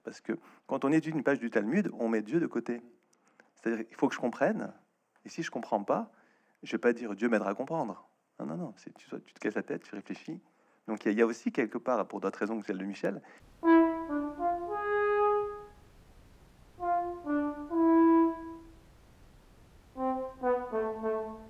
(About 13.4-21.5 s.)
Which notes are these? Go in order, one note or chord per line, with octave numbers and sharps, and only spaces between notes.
E4
D4
F4
G#4
F4
D4
E4
C4
B3
A3
A3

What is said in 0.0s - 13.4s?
Parce que quand on étudie une page du Talmud, on met Dieu de côté. C'est-à-dire il faut que je comprenne. Et si je comprends pas, je vais pas dire Dieu m'aidera à comprendre. Non, non, non. Tu, tu te casses la tête, tu réfléchis. Donc il y, a aussi quelque part, pour d'autres raisons que celle de Michel,